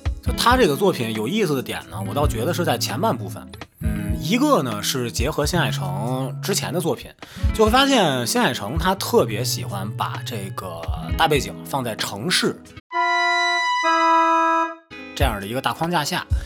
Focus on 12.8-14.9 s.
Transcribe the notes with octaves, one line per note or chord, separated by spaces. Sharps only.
F4 B5
E4 D#6